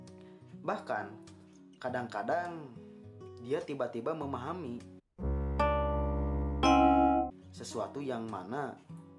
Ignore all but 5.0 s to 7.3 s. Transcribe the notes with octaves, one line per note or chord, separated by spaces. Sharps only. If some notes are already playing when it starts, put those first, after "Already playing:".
C#2
D4
C4 C#4 E4 D#5 F#5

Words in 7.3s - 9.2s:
sesuatu yang mana